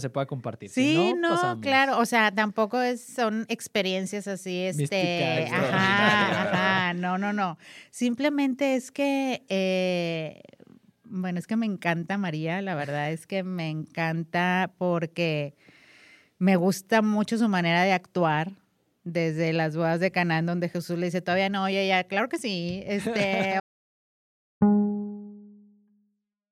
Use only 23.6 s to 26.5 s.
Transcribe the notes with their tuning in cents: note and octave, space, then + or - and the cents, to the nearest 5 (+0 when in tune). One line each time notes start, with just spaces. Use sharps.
G#3 -15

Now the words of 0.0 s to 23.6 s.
se pueda compartir. Sí, no, claro. O sea, tampoco es, son experiencias así, este, ajá, ajá, no, no, no. Simplemente es que eh, bueno, es que me encanta María, la verdad es que me encanta porque me gusta mucho su manera de actuar desde las bodas de Canaán donde Jesús le dice todavía no, oye, ya, claro que sí, este,